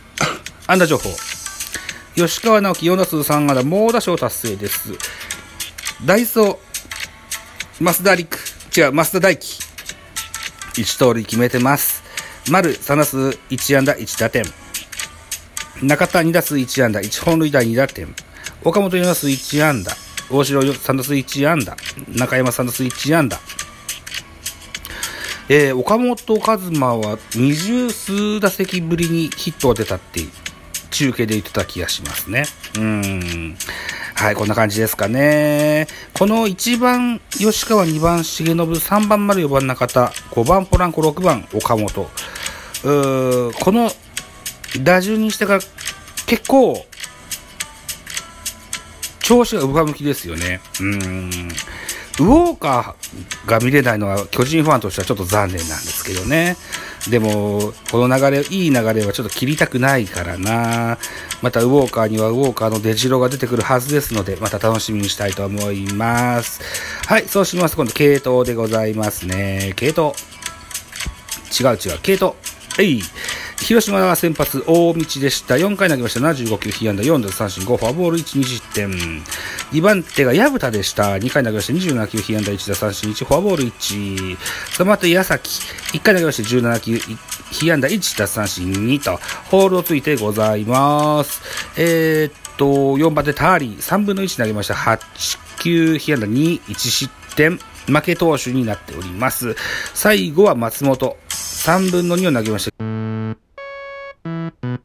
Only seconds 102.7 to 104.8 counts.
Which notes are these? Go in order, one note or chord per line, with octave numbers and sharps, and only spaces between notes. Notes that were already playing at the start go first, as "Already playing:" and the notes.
A2
C#5
E3
B2